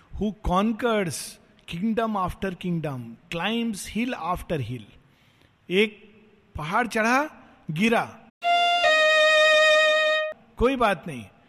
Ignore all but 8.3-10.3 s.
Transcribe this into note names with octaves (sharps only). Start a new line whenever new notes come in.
F5
D#5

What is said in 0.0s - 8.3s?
who conquers kingdom after kingdom climbs hill after hill एक पहाड़ चढ़ा, गिरा,